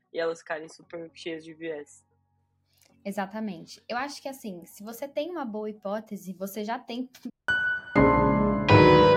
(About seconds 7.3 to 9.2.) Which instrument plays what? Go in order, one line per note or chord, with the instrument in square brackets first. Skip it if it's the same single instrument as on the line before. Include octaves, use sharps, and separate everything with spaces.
[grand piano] F#6
[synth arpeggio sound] A#1 C#3 G#3 [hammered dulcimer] D4 E4 C5 [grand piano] C7
[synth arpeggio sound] D2 G#2 [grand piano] D#3 F#3 [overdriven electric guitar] B4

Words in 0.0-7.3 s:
e elas ficarem super cheias de viés. Exatamente. Eu acho que assim, se você tem uma boa hipótese, você já tem,